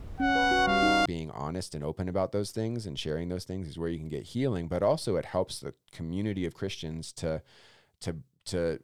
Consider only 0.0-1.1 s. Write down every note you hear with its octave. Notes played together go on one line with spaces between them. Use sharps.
C#4 F#5
B4
F#4
G3 F5
D#4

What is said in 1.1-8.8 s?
being honest and open about those things and sharing those things is where you can get healing. But also, it helps the community of Christians to to to